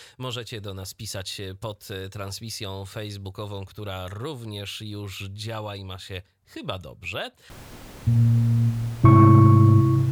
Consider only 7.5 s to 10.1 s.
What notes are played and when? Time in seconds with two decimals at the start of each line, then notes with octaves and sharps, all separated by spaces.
8.07 A#2
9.04 G#2 C3 G#3 A3 E4 C#6